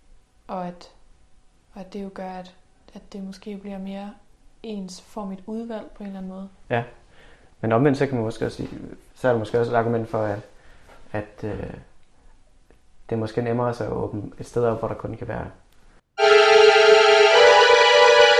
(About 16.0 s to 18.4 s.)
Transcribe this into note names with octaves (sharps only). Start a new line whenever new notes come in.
G#4 A4 E5 G5 F6
A#4 B4 D5 G#5 B5 F#6